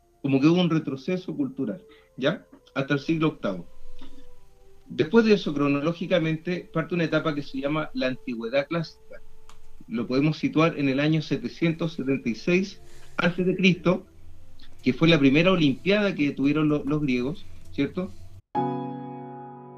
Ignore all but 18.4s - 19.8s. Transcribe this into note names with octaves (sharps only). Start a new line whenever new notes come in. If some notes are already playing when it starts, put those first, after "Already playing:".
C#3 F#3 B3 G#5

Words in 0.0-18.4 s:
como que hubo un retroceso cultural, ¿ya? Hasta el siglo VIII. Después de eso, cronológicamente, parte una etapa que se llama la antigüedad clásica. Lo podemos situar en el año 776 a.C., que fue la primera olimpiada que tuvieron los griegos, ¿cierto?